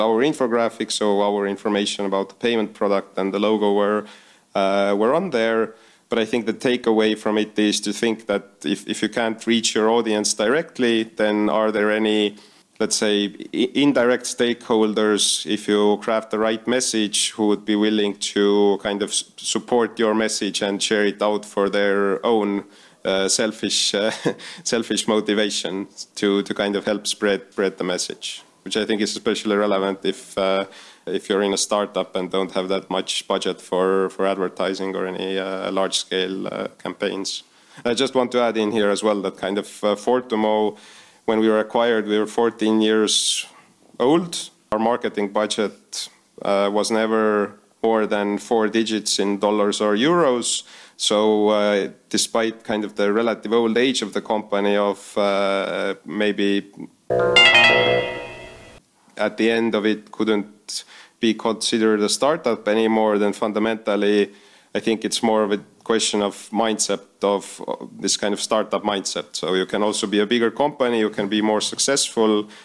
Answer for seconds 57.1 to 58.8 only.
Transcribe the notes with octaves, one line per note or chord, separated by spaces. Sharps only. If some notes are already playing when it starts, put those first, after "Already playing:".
Already playing: B1
F3
A#2 F5
E5
A#2 D#5
E5
B1
B1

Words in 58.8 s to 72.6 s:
at the end of it couldn't be considered a startup anymore, then fundamentally, I think it's more of a question of mindset of this kind of startup mindset. So you can also be a bigger company, you can be more successful,